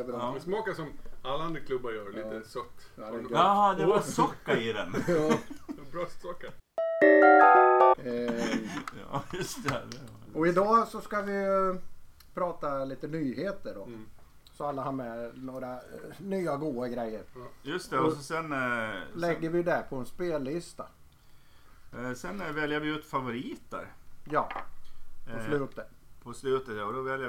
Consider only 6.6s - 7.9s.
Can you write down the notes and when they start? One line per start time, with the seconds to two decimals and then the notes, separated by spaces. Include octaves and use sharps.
6.78 E5
7.01 D#4 G4 C#5 D5 A#6 B6
7.22 F5 F#5 F6
7.40 B4 G5 A5 D#6 E6 G#6
7.55 F#4 D#5
7.80 C5 E5 G5 A5 D6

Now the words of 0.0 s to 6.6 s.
bra. Det smakar som alla andra klubbar gör, lite Ja. sött. Ja, det är gott. Jaha, det var socka i den. Ja. Bröstsocker.